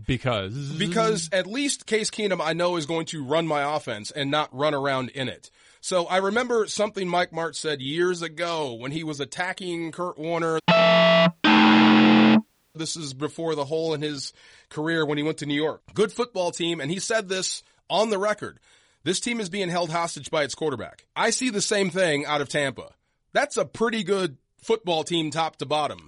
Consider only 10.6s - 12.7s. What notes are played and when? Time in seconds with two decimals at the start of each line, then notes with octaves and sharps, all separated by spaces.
10.68 F3 E5
11.45 A3 D#4